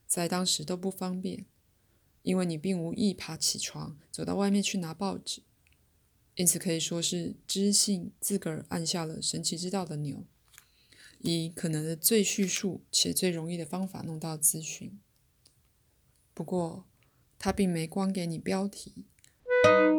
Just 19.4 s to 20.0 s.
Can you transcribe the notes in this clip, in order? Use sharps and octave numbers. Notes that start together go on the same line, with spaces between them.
B4
D#4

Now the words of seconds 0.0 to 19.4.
在当时都不方便，因为你并无意爬起床走到外面去拿报纸，因此可以说是知性自个儿按下了神奇之道的钮，以可能的最叙述且最容易的方法弄到资讯。不过，他并没光给你标题，